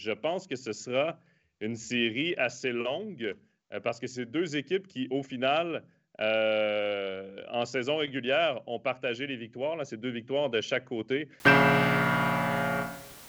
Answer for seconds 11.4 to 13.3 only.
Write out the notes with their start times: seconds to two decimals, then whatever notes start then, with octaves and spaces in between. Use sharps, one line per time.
11.45 A#1 C#3 G6 D7 E7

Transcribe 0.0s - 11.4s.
Je pense que ce sera une série assez longue parce que c'est deux équipes qui, au final, euh, en saison régulière, ont partagé les victoires. C'est deux victoires de chaque côté.